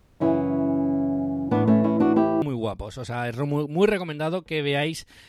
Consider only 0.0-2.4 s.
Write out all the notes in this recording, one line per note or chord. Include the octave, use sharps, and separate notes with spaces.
F#2 C#3 E3 C#4 E4
A2 E3 B3 D4
A3 C#4
C#4 E4
D4 F#4
E4 G4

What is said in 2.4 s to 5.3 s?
muy guapos. O sea, es muy, recomendado que veáis